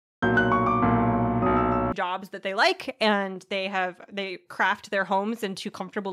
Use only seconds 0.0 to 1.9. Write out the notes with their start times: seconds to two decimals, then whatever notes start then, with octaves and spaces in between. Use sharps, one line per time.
0.22 B1 A#2 F#3 G6
0.37 F#6
0.52 C#6
0.66 D6
0.82 B1 A#2 F#3
1.42 B1 A#2 F#3 D#6
1.56 E6
1.72 E6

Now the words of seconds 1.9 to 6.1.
jobs that they like and they have they craft their homes into comfortable